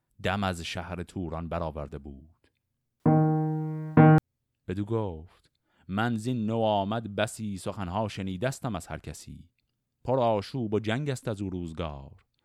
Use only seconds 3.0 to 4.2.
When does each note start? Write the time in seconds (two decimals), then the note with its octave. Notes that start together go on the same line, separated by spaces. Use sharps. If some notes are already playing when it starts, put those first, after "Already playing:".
3.06 D#3
3.97 D#3